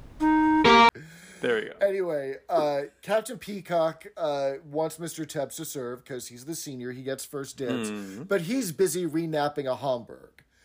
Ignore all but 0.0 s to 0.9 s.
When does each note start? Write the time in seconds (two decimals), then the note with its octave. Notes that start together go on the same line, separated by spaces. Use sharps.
0.20 D#4
0.65 A#3 G4 A#4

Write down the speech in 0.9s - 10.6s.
There you go. Anyway, uh, Captain Peacock uh, wants Mr. Tebbs to serve because he's the senior. He gets first dibs, but he's busy renapping a Homburg.